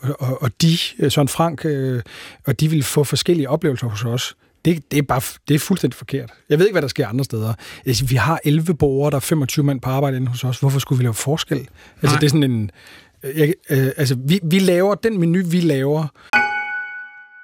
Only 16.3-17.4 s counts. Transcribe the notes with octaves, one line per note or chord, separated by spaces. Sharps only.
G#5 F#6 C#7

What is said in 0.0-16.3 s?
og, og de, øh, Søren Frank, øh, og de vil få forskellige oplevelser hos os, det, det, er bare, det er fuldstændig forkert. Jeg ved ikke, hvad der sker andre steder. Altså, vi har 11 borgere, der er 25 mand på arbejde inde hos os. Hvorfor skulle vi lave forskel? Altså, Nej. det er sådan en... Jeg, øh, altså, vi, vi laver, den menu, vi laver